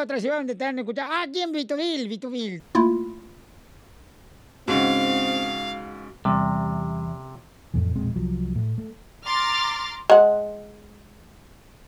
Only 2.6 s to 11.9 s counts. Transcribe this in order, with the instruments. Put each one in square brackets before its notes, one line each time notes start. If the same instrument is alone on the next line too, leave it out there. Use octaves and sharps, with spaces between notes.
[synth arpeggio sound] A3 A#3 E4 F4
[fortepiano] G#2 C#3 [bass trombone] C4 [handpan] F#4 [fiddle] F5
[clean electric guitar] E2 [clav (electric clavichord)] C3 [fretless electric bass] G3
[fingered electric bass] F2 A2 E3
E1 A#1 G#3 C4
C2 F3 F#3
A2
A3
[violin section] A#5 C6 D6 F6 A6
[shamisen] G#3 F#5